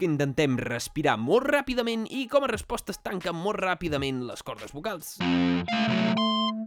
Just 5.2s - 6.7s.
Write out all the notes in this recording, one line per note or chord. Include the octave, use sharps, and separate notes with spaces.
F2 C4
G#3 A3 F5
C2 F#3
C6